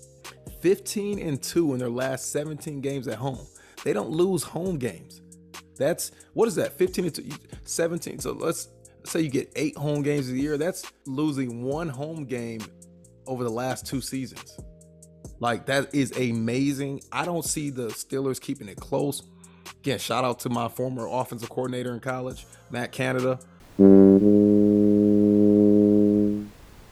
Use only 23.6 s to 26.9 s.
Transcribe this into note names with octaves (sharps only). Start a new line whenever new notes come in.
G2
G#2